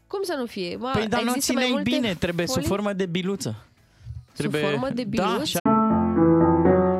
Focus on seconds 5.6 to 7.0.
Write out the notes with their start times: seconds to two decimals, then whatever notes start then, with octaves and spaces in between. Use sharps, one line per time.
5.65 A3
5.90 F2
6.16 E3
6.41 F2
6.65 F#3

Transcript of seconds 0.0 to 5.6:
Cum să nu fie? Mă, Păi, dar nu există mai ține multe bine, trebuie sub folii? formă de biluță. Trebuie... formă de Da, biluță?